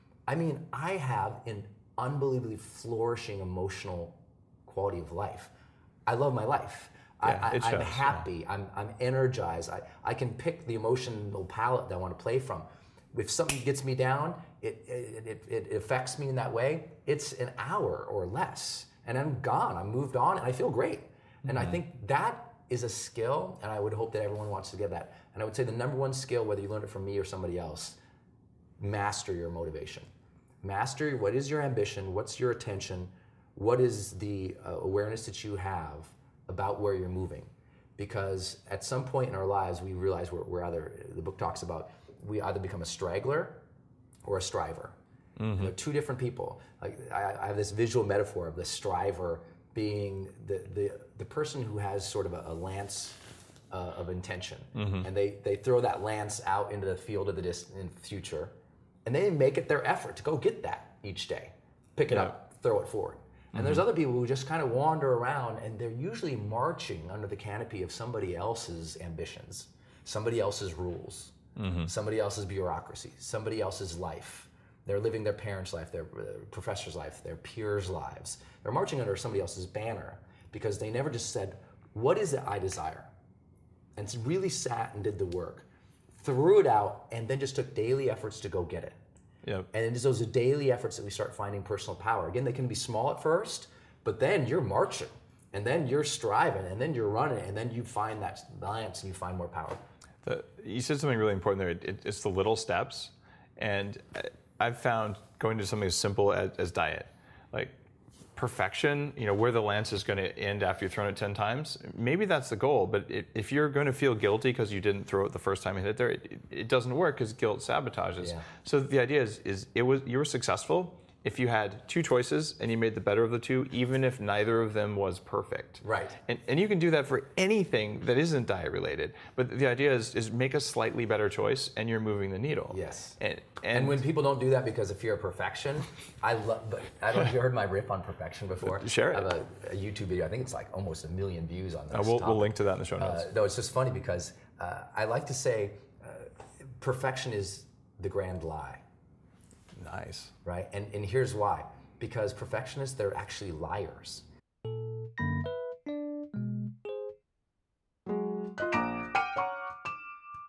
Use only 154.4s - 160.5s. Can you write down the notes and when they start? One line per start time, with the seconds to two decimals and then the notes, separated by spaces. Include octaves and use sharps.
154.65 A#2 A4
155.18 F#2 D3 A#3 B5 A#6
155.44 B4 E5
155.86 D4 D5
156.34 B2 G#3
156.85 G#4 C5
158.06 F#3 G#3
158.58 F4 D#5 F#6
158.72 A#1 A#5 D6 A#6 D7 E7
159.15 F#5 G5 D6 F6 C#7 D#7
159.36 C#5 F#5 A#5 C#6
159.85 D6 E7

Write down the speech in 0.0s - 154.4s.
I mean I have an unbelievably flourishing emotional quality of life. I love my life. Yeah, I, it I, I'm shows, happy. I'm, I'm energized. I, I can pick the emotional palette that I want to play from. If something gets me down, it, it, it, it affects me in that way, it's an hour or less. And I'm gone. I'm moved on and I feel great. And I think that is a skill, and I would hope that everyone wants to get that. And I would say the number one skill, whether you learn it from me or somebody else, master your motivation. Master what is your ambition, what's your attention, what is the uh, awareness that you have about where you're moving. Because at some point in our lives, we realize we're, we're either, the book talks about, we either become a straggler or a striver. And They're two different people. Like I, I have this visual metaphor of the striver being the, the, the person who has sort of a, a lance uh, of intention, and they, they throw that lance out into the field of the distant future, and they make it their effort to go get that each day, pick it Yeah. up, throw it forward. And there's other people who just kind of wander around, and they're usually marching under the canopy of somebody else's ambitions, somebody else's rules, somebody else's bureaucracy, somebody else's life. They're living their parents' life, their uh, professor's life, their peers' lives. They're marching under somebody else's banner because they never just said, What is it I desire? And really sat and did the work, threw it out, and then just took daily efforts to go get it. Yep. And it is those daily efforts that we start finding personal power. Again, they can be small at first, but then you're marching, and then you're striving, and then you're running, and then you find that balance and you find more power. The, you said something really important there. It, it, it's the little steps, and uh, I've found going to something as simple as, as diet, like perfection. You know where the lance is going to end after you've thrown it ten times. Maybe that's the goal, but it, if you're going to feel guilty because you didn't throw it the first time you hit it there, it, it doesn't work because guilt sabotages. Yeah. So the idea is, is it was you were successful if you had two choices and you made the better of the two, even if neither of them was perfect. Right. And, and you can do that for anything that isn't diet related. But the idea is, is make a slightly better choice and you're moving the needle. Yes. And, and, And when people don't do that because of fear of perfection, I love. But I don't know if you heard my riff on perfection before. Share it. I have a, a YouTube video. I think it's like almost a million views on this. uh, we'll, we'll link to that in the show notes. Uh, no, it's just funny because uh, I like to say uh, perfection is the grand lie, nice. right? And, and here's why. Because perfectionists, they're actually liars.